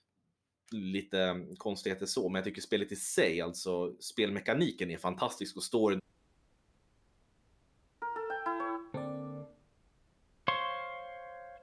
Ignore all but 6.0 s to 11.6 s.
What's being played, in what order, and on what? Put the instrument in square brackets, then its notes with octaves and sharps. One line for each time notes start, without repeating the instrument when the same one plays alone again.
[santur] A#4
A4
G5
E4
C#5
[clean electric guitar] D3 A#3 A4 [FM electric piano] C4 D5
[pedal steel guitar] C5 C#5 F5 C6 C#6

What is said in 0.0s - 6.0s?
lite konstigheter så, men jag tycker spelet i sig, alltså spelmekaniken är fantastisk och storyn